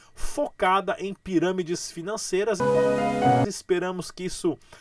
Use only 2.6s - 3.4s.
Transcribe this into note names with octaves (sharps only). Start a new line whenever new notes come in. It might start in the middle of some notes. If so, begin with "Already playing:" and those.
Already playing: C#3 G#3 B3 B4
D#5
F5
B2 A#3 C#4 F#5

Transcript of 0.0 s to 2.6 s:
focada em pirâmides financeiras.